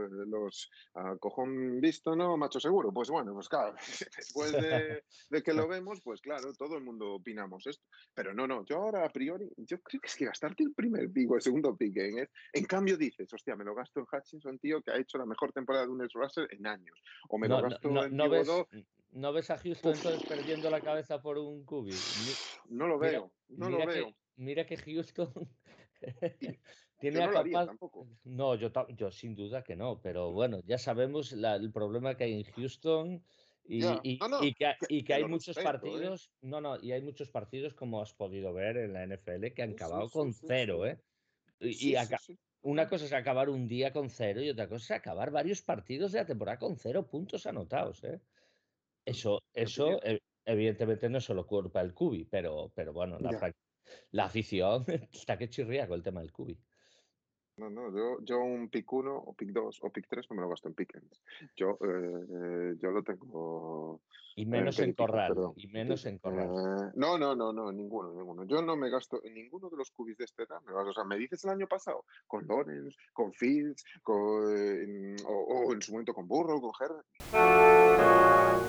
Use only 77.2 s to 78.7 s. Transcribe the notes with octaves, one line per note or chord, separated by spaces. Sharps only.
F3 A3 D4 F#4 A4
A#2 F3 G#3 C#4 F#4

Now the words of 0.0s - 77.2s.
los a cojón visto, ¿no? Macho seguro. Pues bueno, pues claro, después de, de que lo vemos, pues claro, todo el mundo opinamos esto. Pero no, no, yo ahora a priori, yo creo que es que gastarte el primer pick o el segundo pick en, en cambio dices, hostia, me lo gasto en Hutchinson, tío, que ha hecho la mejor temporada de un Russell en años. O me lo gasto en no ves, ¿No ves a Houston entonces perdiendo la cabeza por un cubi? No lo veo, no lo veo. Mira que Houston tiene no tampoco. No, yo, yo sin duda que no, pero bueno, ya sabemos el problema que hay en Houston y, que, hay muchos ¿eh? partidos, no, no, y hay muchos partidos, como has podido ver en la NFL, que han acabado con cero, ¿eh? Y, una cosa es acabar un día con cero y otra cosa es acabar varios partidos de la temporada con cero puntos anotados, ¿eh? Eso, eso e, evidentemente no es solo culpa del Cubi, pero, pero bueno, la, la afición está que chirría con el tema del Cubi. No, no, yo, yo un pick 1 o pick 2 o pick 3 no me lo gasto en pickens. Yo, eh, yo lo tengo. Y menos en, corral. y menos en corral. Eh, no, no, no, no, ninguno, ninguno. Yo no me gasto en ninguno de los cubis de este edad. O sea, me dices el año pasado con Lorenz, con Fields, con, o, en su momento con Burro, con Herbert.